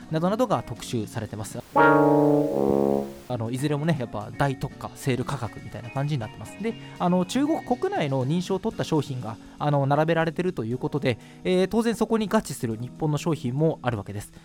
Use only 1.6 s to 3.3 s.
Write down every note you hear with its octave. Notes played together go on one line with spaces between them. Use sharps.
D3 C#4 D#4 A#4
C#2